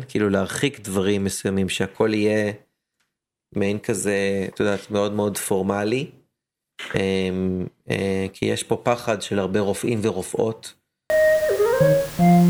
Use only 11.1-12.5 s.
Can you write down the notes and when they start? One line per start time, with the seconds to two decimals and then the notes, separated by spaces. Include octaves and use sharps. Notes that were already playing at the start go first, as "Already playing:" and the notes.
Already playing: D#5
11.41 D#5
11.50 G4
11.58 G#4
11.65 A#4
11.73 C5
11.80 D#3 C#5
12.19 F3 F5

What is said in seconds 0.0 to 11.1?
כאילו להרחיק דברים מסוימים שהכל יהיה מעין כזה את יודעת מאוד מאוד פורמלי כי יש פה פחד של הרבה רופאים ורופאות